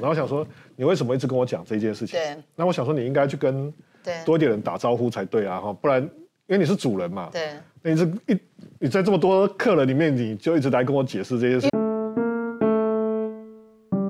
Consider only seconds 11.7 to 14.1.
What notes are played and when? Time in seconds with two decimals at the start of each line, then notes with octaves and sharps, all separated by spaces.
11.73 A3
12.17 A#3
12.61 A3
13.92 G3